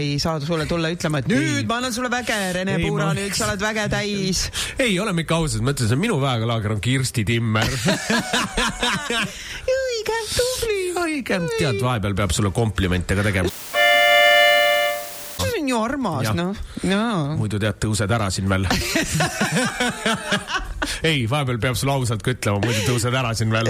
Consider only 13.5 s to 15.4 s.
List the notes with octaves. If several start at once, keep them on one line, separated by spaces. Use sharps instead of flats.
D5 F5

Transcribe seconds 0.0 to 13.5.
ei saa sulle tulla ütlema, et nüüd ei. ma annan sulle väge, Rene ei, Puura ma..., nüüd sa oled väge täis. ei, oleme ikka ausad, ma ütlen, see minu väekalaager on Kirsti Timmer õige, tubli. õige, tead, vahepeal peab sulle komplimente ka tegema.